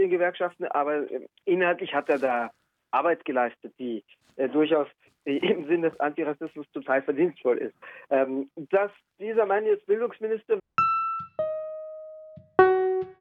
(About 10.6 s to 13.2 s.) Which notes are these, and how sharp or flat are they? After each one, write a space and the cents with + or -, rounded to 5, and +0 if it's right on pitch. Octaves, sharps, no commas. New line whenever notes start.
E6 +20
D#5 +10
F#4 +20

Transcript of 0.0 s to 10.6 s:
den Gewerkschaften, aber inhaltlich hat er da Arbeit geleistet, die äh, durchaus im Sinn des Antirassismus Teil verdienstvoll ist. Ähm, dass dieser Mann jetzt Bildungsminister